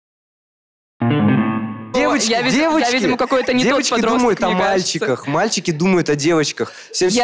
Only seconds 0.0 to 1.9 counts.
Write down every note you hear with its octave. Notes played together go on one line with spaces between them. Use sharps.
A#2
D3
G#2
C3
A2